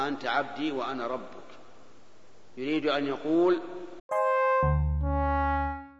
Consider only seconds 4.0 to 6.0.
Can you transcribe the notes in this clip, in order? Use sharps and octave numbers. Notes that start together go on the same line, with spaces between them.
C5 D#5 G#5 C6
D2
C#4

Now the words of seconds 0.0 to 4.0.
أنت عبدي وأنا ربك. يريد أن يقول